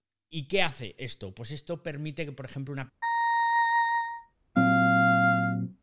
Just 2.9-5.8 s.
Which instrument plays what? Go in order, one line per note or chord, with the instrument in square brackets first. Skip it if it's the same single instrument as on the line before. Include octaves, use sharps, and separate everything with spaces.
[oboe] A#5
[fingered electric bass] A#2 F#3 C4 [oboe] F5